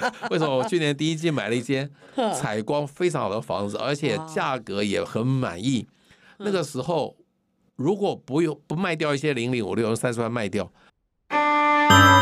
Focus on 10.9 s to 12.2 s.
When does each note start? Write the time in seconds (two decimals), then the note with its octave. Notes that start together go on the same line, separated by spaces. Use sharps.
11.31 D4
11.90 G2 C#4 B5 D#6 E6 G6 G7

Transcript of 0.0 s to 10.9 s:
为什么？我去年第一季买了一间采光非常好的房子，而且价格也很满意。那个时候如果不用不卖掉一些零零五六，用三十万卖掉，